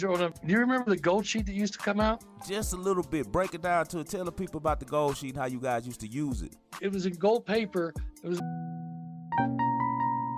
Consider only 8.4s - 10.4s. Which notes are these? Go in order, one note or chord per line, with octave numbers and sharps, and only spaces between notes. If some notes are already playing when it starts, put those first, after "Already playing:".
Already playing: E3 B3 F#5
A#5
B2 A#3 C#4 G5
A#5
B5
A#5